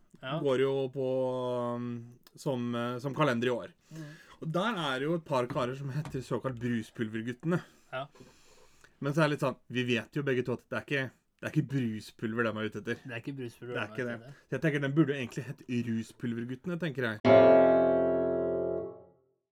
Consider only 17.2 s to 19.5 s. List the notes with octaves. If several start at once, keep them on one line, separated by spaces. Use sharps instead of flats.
F2 C3 C#4